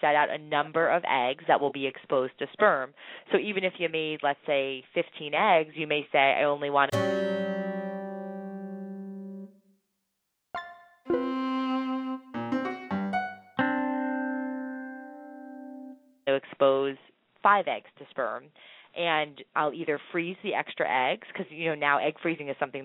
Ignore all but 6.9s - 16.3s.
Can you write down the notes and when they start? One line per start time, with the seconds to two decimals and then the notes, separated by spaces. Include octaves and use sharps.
6.92 F#3 G3 C#4
10.55 F5 C6 A6
11.10 C4 F4 B4
12.34 A#2
12.52 C4
12.65 F#4
12.91 G2
13.13 F#5
13.59 C4 D4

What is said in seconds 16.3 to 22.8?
to expose 5 eggs to sperm and I'll either freeze the extra eggs because you know now egg freezing is something